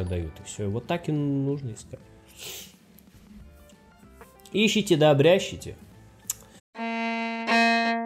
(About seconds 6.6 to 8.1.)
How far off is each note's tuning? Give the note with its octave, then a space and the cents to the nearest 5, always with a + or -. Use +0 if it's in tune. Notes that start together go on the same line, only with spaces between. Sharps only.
A#3 -35
A#3 -20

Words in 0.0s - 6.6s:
дают, и все. И вот так и нужно искать. Ищите да обрящите.